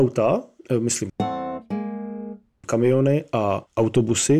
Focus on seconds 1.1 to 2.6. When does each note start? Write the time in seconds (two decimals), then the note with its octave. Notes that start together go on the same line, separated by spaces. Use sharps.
1.20 E2 A3 C4 C5 F#5
1.70 G#3 A#3